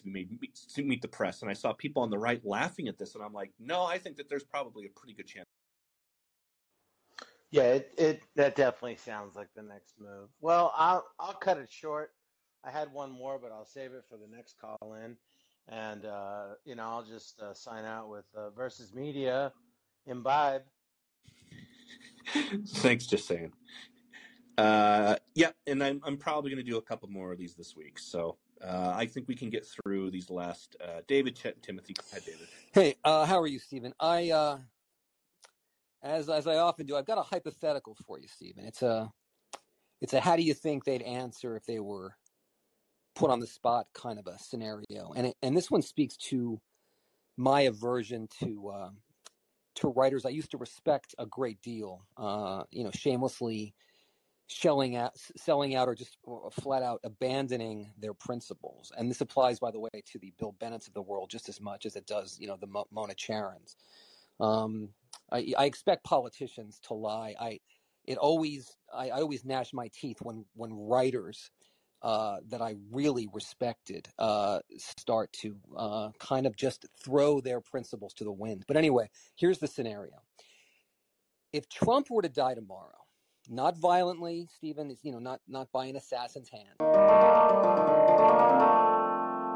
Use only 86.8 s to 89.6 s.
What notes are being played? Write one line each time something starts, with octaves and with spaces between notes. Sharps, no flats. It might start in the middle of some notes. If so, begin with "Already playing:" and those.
Already playing: D#3 A#3
G3
A3
A#3
A3
G3
F3
D#3
D3
F3
A3
A#3
A#3
C4
A3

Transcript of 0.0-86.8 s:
be made meet, meet the press. And I saw people on the right laughing at this, and I'm like, no, I think that there's probably a pretty good chance. Yeah, it, it that definitely sounds like the next move. Well, I'll I'll cut it short. I had one more, but I'll save it for the next call in. And, uh, you know, I'll just uh, sign out with uh, Versus Media, imbibe. Thanks, just saying. Uh, yeah, and I'm, I'm probably going to do a couple more of these this week. So uh, I think we can get through these last. Uh, David, Timothy. David. Hey, uh, how are you, Stephen? I, uh, as as I often do, I've got a hypothetical for you, Stephen. It's a, it's a how do you think they'd answer if they were put on the spot kind of a scenario, and it, and this one speaks to my aversion to uh, to writers I used to respect a great deal. Uh, you know, shamelessly shelling out, selling out, or just flat out abandoning their principles. And this applies, by the way, to the Bill Bennett's of the world just as much as it does, you know, the Mo- Mona Charens. Um, I, I expect politicians to lie. I it always I, I always gnash my teeth when when writers uh, that I really respected uh, start to uh, kind of just throw their principles to the wind. But anyway, here's the scenario: if Trump were to die tomorrow, not violently, Stephen is you know not not by an assassin's hand.